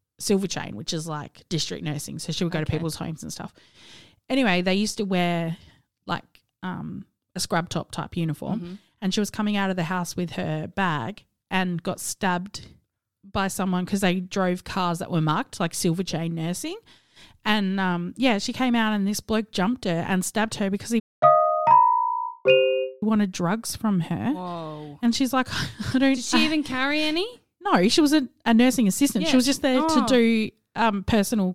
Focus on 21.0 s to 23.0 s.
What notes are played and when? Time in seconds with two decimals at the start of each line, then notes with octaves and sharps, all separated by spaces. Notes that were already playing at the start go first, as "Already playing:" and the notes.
21.22 D#5 F5 D#6
21.67 A#5 B5
22.45 G4 C5 D#7 F7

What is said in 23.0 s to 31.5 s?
wanted drugs from her. Whoa. And she's like, I don't. Did she even carry any? no, she was a, a nursing assistant. She was just there Oh. to do um, personal